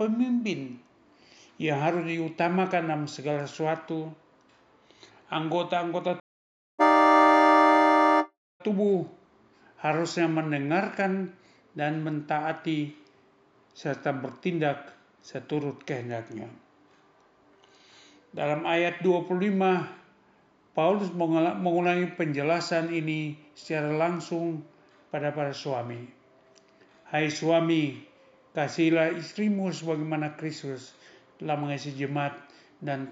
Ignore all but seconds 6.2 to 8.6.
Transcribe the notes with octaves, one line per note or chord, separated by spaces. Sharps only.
D#4 G4 D5 F5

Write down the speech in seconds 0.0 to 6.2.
pemimpin yang harus diutamakan dalam segala sesuatu. Anggota-anggota